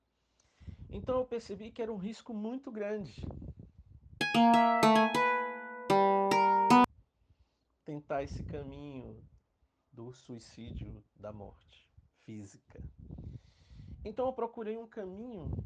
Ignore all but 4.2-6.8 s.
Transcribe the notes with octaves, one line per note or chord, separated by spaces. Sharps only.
G#5
A#3
E5
A3
G#5
B4
G3
A#4
B3